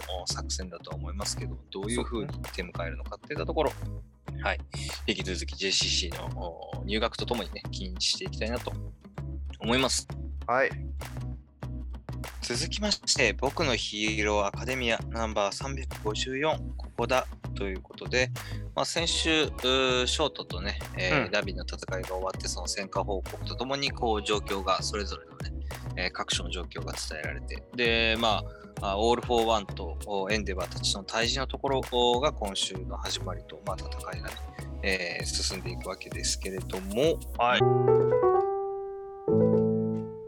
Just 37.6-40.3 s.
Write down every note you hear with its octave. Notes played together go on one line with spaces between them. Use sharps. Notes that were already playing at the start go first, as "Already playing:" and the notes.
Already playing: B2 G4
A4
A4
B4
F#4
G4
A2 E3 A4
B4
A4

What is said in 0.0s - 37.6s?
お作戦だとは思いますけど、どういうふうに手迎えるのかっていったところ、はい。引き続き JCC のお入学とともにね、禁止していきたいなと 思います。はい。続きまして、僕のヒーローアカデミアナンバー354、ここだということで、まあ、先週、ショートとね、えーうんダビの戦いが終わって、その戦果報告とともに、こう、状況が、それぞれのね、えー各所の状況が伝えられて、で、まあ、あオール・フォー・ワンとおエンデバーたちの対峙のところが今週の始まりと、まあ、戦いがね、えー進んでいくわけですけれども、うはい。